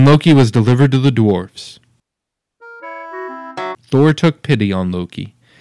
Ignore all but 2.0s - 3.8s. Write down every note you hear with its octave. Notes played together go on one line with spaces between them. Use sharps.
A#4
E4 C#5
F#4
C4
F#3 E5